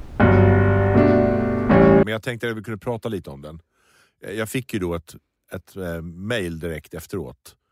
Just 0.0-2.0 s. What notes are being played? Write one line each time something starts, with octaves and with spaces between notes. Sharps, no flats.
G1 G2 F#3
B2 A3 D4
A1 A2 E3 G3 C#4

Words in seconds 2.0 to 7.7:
Men jag tänkte att vi kunde prata lite om den. Jag fick ju då ett, ett eh, mail direkt efteråt.